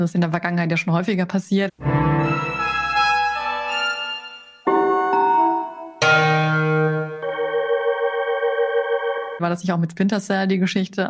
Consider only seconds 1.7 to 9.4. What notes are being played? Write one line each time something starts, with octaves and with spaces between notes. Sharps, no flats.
C2 D3 E3
A#4 B4 E6
F5 G#5
B4 G#5
B3 D5 A5
F6
E4 G4 F#5
A#5
E4
D#3
A#4 C#5 G5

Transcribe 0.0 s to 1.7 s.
Das ist in der Vergangenheit ja schon häufiger passiert.